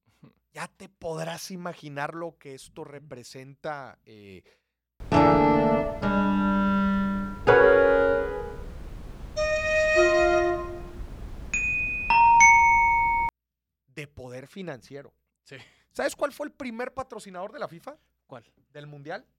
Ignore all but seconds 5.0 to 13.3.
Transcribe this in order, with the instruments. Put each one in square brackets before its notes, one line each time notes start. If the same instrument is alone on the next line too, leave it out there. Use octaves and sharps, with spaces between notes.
[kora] D3 E3 G#4 [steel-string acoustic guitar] A3 A#3 E5 [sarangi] D4
[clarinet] G3 [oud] G#3 D4
[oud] C#4 F#4 C#5 [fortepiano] G#4 B4 [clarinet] A#4
[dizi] D#5
[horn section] F4
[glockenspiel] D#7
A#5
C#7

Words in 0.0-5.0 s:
ya te podrás imaginar lo que esto representa eh,